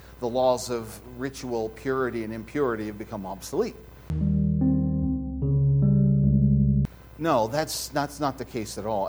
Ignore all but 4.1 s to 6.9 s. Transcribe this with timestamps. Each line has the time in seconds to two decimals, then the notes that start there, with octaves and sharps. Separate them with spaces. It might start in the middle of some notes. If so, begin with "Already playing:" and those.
Already playing: D#2 D#3
4.21 G3
4.61 C4
5.02 C#2
5.42 C#3
5.82 G3
6.23 C#2